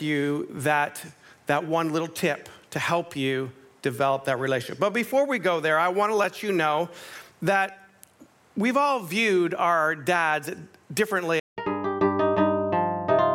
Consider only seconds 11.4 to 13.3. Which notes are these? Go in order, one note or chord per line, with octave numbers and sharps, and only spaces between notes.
A#4
G2 G#4
G4
G2 G4
D#4
G2 D#4
F3
C3 D#4
F4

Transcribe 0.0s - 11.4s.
you that, that one little tip to help you develop that relationship. But before we go there, I want to let you know that we've all viewed our dads differently